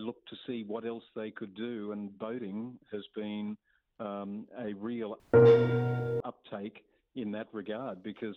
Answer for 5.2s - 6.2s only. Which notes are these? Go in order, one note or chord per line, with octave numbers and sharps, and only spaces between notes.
B2 A#4